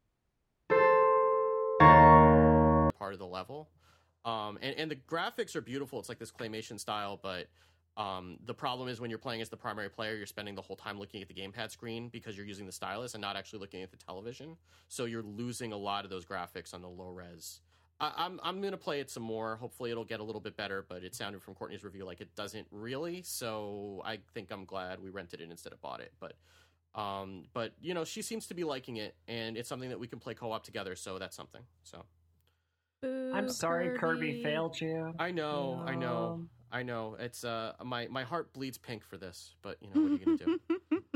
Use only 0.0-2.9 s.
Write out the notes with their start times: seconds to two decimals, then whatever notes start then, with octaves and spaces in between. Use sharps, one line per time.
0.70 A4 C5
1.80 D#2 A#3 C#5 A#5 C#6 A6